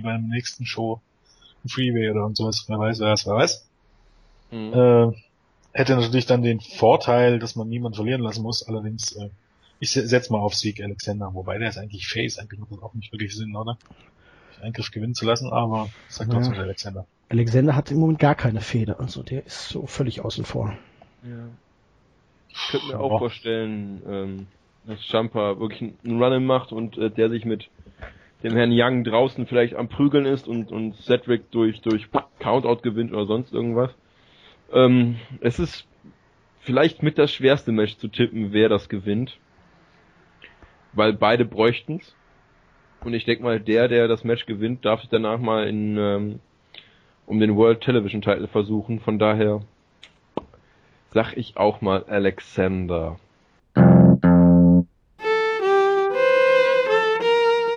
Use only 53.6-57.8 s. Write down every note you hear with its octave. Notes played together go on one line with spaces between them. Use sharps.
C2 F2
F2
A4
G4
B4 C5
A4
A#4